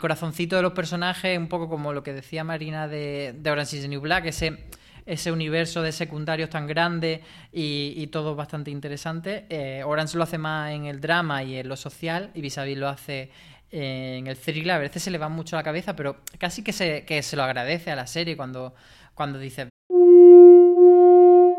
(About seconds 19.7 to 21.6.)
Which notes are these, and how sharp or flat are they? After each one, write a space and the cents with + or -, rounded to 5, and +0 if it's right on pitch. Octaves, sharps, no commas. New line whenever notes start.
F4 +20
F4 +35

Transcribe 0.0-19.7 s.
corazoncito de los personajes, un poco como lo que decía Marina de, de Orange is the New Black, ese ese universo de secundarios tan grande y, todo bastante interesante. Eh, Orange lo hace más en el drama y en lo social, y Vis lo hace en el thriller. A veces se le va mucho la cabeza, pero casi que se, que se lo agradece a la serie cuando, cuando dices,